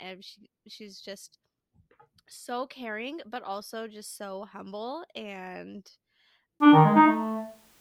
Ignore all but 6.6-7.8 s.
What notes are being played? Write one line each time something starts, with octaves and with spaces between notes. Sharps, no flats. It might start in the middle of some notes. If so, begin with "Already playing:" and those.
D4
D#3
G#3
D#4
A3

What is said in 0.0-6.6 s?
and she she's just so caring, but also just so humble and